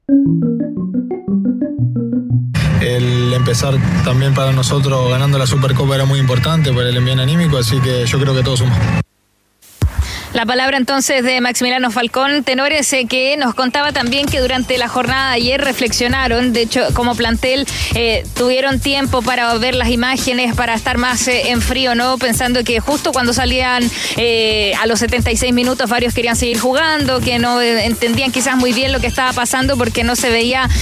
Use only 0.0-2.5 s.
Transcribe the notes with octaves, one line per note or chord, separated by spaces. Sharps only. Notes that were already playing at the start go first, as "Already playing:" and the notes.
C#4
E3
A#3
D4
F#3
B3
F#4
G3
B3
D4
B2
A#3
B3
B2